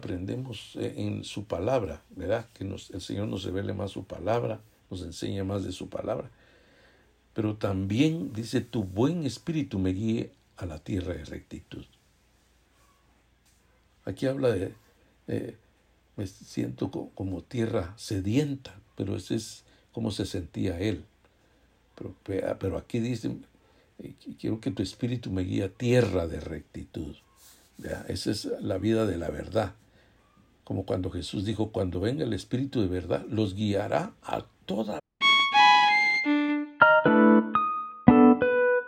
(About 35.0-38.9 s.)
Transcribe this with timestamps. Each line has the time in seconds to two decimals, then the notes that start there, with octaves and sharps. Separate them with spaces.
35.22 C#6
35.54 G#5 B5
35.90 C7
36.25 D4
36.82 D#5 A#5 F6
37.06 A3 D4 E4 B4
37.55 D#6
38.08 B3 D4 A4
38.42 B4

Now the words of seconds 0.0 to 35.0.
aprendemos eh, en su palabra, ¿verdad? Que el Señor nos revele más su palabra, nos enseña más de su palabra. Pero también dice, tu buen espíritu me guíe a la tierra de rectitud. Aquí habla de, eh, me siento como tierra sedienta, pero ese es como se sentía él. Pero, pero aquí dice, eh, quiero que tu espíritu me guíe a tierra de rectitud. Esa es la vida de la verdad. como cuando Jesús dijo, cuando venga el Espíritu de verdad, los guiará a toda